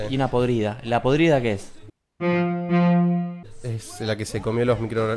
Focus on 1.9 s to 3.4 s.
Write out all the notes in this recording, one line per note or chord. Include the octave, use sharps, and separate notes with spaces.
F3
F3